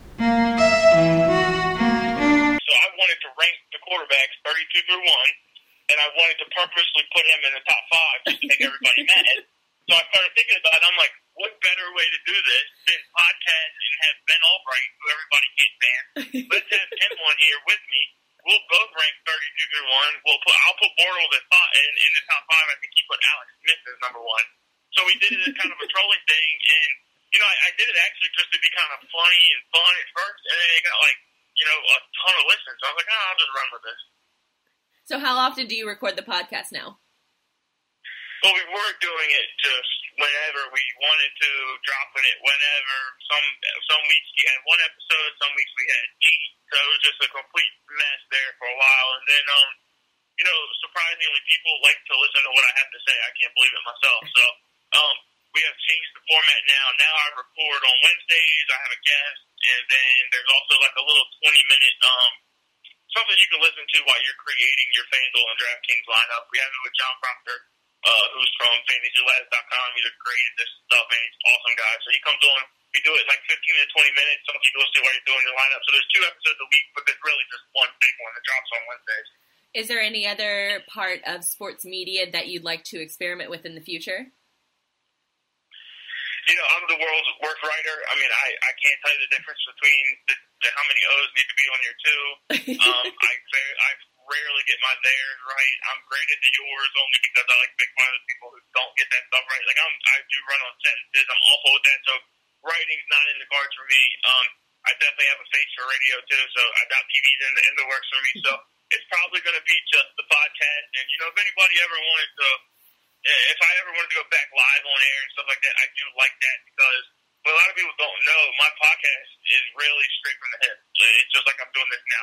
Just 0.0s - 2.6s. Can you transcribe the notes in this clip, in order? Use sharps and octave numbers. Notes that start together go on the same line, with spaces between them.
A#3
E5
E3
F#4
A#3
D4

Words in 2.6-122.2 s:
So I wanted to rank the quarterbacks 32 through one, and I wanted to purposely put him in the top five just to make everybody mad. So I started thinking about it. I'm like, what better way to do this than podcast and have Ben Albright, who everybody can't stand. Let's have him on here with me. We'll both rank 32 through one. We'll put I'll put Bortles at five, in, in the top five. I think he put Alex Smith as number one. So we did it as kind of a trolling thing, and you know I, I did it actually just to be kind of funny and fun at first, and then it got like you know a ton of listens. So I was like, oh, I'll just run with this. So how often do you record the podcast now? Well, we were doing it just whenever we wanted to, dropping it whenever. Some some weeks we had one episode, some weeks we had eight. So it was just a complete mess there for a while. And then, um, you know, surprisingly, people like to listen to what I have to say. I can't believe it myself. So, um, we have changed the format now. Now I record on Wednesdays. I have a guest, and then there's also like a little 20 minute um something you can listen to while you're creating your FanDuel and DraftKings lineup. We have it with John Proctor uh, who's from FantasyLabs.com. He's a great at this stuff, and he's an awesome guy. So he comes on. We do it like 15 to 20 minutes. Some people see while you're doing your lineup. So there's two episodes a week, but there's really just one big one that drops on Wednesdays. Is there any other part of sports media that you'd like to experiment with in the future? You know, I'm the world's worst writer. I mean, I, I can't tell you the difference between the, the, how many O's need to be on your two. um, I, I rarely get my theirs right. I'm great at the yours only because I like to make fun of the people who don't get that stuff right. Like I'm, I do run on sentences. I'm awful with that. So writing's not in the cards for me. Um, I definitely have a face for radio too. So I got TVs in the in the works for me. So it's probably going to be just the podcast. And you know, if anybody ever wanted to, if I ever wanted to go back live on air and stuff like that, I do like that because what a lot of people don't know, my podcast is really straight from the hip. It's just like I'm doing this now.